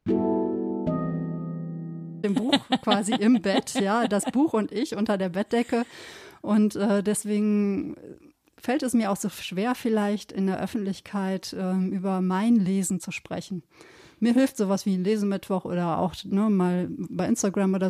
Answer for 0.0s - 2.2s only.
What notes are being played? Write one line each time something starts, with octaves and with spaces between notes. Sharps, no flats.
G3 B3 E4 F#4 A4
E3 C4 D#5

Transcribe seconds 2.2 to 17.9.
dem Buch quasi im Bett, ja, das Buch und ich unter der Bettdecke. Und äh, deswegen fällt es mir auch so schwer, vielleicht in der Öffentlichkeit ähm, über mein Lesen zu sprechen. Mir hilft sowas wie ein Lesemittwoch oder auch ne, mal bei Instagram oder